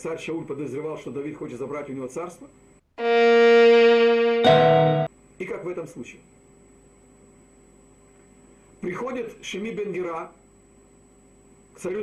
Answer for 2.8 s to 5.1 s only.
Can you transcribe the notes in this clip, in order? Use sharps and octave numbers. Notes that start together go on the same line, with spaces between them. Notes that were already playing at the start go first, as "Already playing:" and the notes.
A#3
D#3 B3 A#4 E5 F#5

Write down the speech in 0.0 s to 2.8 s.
царь Шауль подозревал, что Давид хочет забрать у него царство,